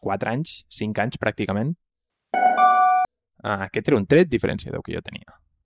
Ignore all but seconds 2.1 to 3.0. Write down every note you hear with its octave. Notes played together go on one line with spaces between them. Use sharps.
F#5
F#5
D6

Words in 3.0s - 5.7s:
Uh, aquest era un tret diferència del que jo tenia.